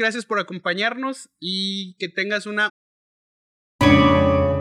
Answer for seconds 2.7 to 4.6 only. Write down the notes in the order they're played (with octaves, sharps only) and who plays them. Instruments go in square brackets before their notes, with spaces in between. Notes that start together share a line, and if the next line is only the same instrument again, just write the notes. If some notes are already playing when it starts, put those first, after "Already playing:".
[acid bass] F2 [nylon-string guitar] C#3 [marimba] G#3 D4 [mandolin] C#5 D5 B5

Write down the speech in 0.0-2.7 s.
gracias por acompañarnos y que tengas una